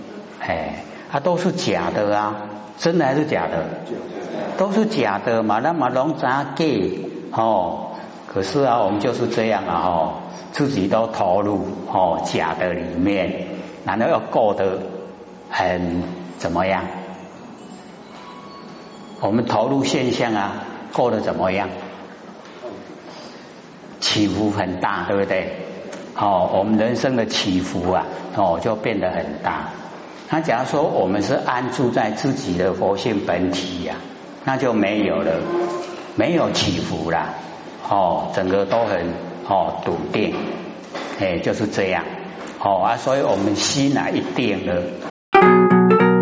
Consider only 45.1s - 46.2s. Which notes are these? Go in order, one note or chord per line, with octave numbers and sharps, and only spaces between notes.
G4
B2 F#3 G#4
B2 F#3
A4
B2 F#3 A#4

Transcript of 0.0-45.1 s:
哎，它都是假的啊，真的还是假的？都是假的嘛，那么龙杂给哦，可是啊，我们就是这样啊，哦，自己都投入哦假的里面。难道要过得很怎么样？我们投入现象啊，过得怎么样？起伏很大，对不对？哦，我们人生的起伏啊，哦，就变得很大。那假如说我们是安住在自己的佛性本体呀，那就没有了，没有起伏了。哦，整个都很哦笃定，哎，就是这样。哦啊，所以我们心啊一定了，